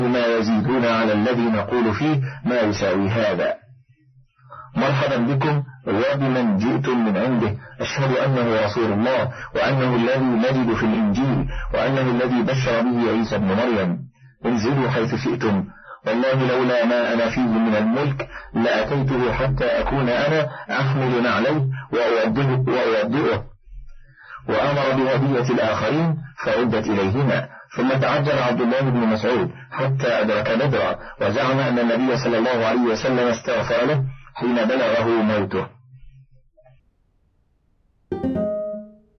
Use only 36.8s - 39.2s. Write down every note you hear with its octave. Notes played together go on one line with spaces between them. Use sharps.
G4
C4
G#3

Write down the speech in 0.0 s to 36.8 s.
ما يزيدون على الذي نقول فيه ما يساوي هذا. مرحبا بكم وبمن جئتم من عنده. أشهد أنه رسول الله وأنه الذي نجد في الإنجيل وأنه الذي بشر به عيسى بن مريم. انزلوا حيث شئتم. والله لولا ما أنا فيه من الملك لأتيته حتى أكون أنا أحمل نعليه وأودئه وأمر بهدية الآخرين فعدت إليهما. ثم تعجل عبد الله بن مسعود حتى أدرك بدرا وزعم أن النبي صلى الله عليه وسلم استغفر له حين بلغه موته.